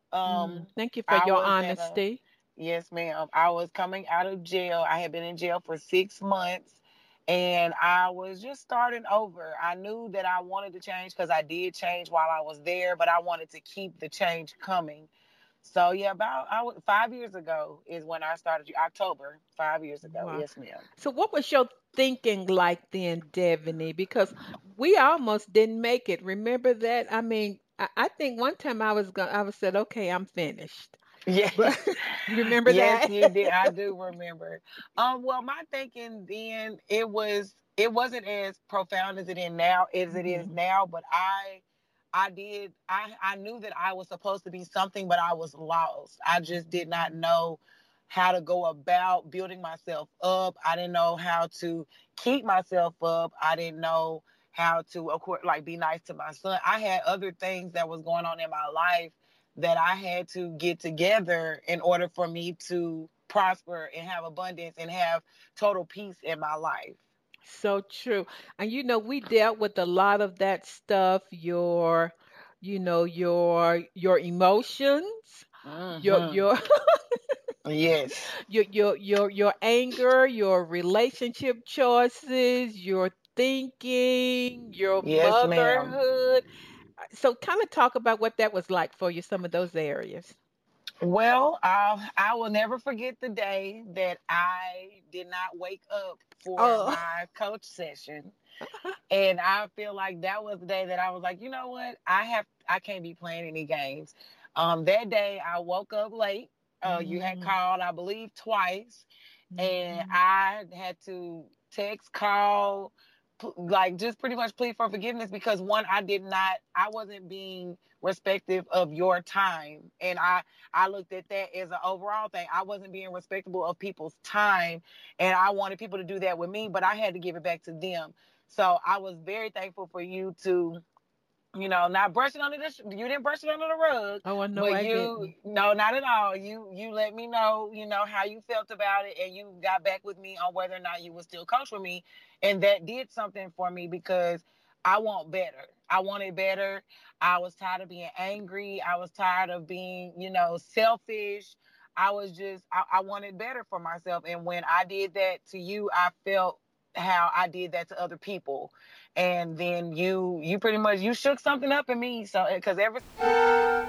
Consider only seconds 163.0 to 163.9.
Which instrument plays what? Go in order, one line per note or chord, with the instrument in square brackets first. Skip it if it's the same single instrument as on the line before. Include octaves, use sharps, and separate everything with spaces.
[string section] B3 A4 [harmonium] A#4 F#5 G5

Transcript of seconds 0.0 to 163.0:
Um, Mm, Thank you for I your at a honesty. Yes, ma'am. I was coming out of jail. I had been in jail for six months and I was just starting over. I knew that I wanted to change because I did change while I was there, but I wanted to keep the change coming. So yeah, about I five years ago is when I started. October, five years ago. Wow. Yes, ma'am. So what was your thinking like then, Devenea? Because we almost didn't make it. Remember that? I mean, I, I think one time I was going I was said, okay, I'm finished. Yes. Remember Yes, that? Yes, you did. I do remember. Um, well, my thinking then it was it wasn't as profound as it is now as it is hmm now, but I I did I I knew that I was supposed to be something, but I was lost. I just did not know how to go about building myself up. I didn't know how to keep myself up. I didn't know how to like be nice to my son. I had other things that was going on in my life that I had to get together in order for me to prosper and have abundance and have total peace in my life. So true. And you know, we dealt with a lot of that stuff, your, you know, your your emotions, your hmm your Yes. your your your your anger, your relationship choices, your thinking, your Yes, ma'am. motherhood. So kind of talk about what that was like for you, some of those areas. Well, I I will never forget the day that I did not wake up for Oh. my coach session. And I feel like that was the day that I was like, you know what? I have I can't be playing any games. Um, that day I woke up late. Uh, you had Mm, called, I believe, twice, and mhm. I had to text, call, like just pretty much plead for forgiveness because one, I did not, I wasn't being respective of your time, and I I looked at that as an overall thing. I wasn't being respectable of people's time, and I wanted people to do that with me, but I had to give it back to them. So I was very thankful for you to you know, not brushing under the you didn't brush it under the rug, Oh, I know but I you didn't. no, not at all. You you let me know, you know, how you felt about it, and you got back with me on whether or not you would still coach with me, and that did something for me because I want better. I wanted better. I was tired of being angry. I was tired of being, you know, selfish. I was just I, I wanted better for myself, and when I did that to you, I felt how I did that to other people and then you you pretty much you shook something up in me so because ever